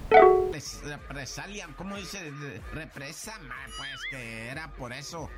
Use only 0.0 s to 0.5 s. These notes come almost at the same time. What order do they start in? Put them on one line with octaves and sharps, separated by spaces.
A4 F#5 E5 G#4 F#4